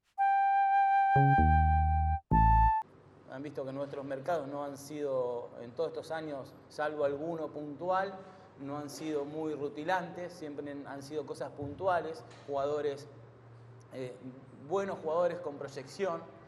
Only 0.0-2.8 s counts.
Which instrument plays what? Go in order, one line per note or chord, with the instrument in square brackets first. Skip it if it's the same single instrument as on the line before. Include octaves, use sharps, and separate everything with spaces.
[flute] G5
[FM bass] C#3
D#2
[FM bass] A1 [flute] A5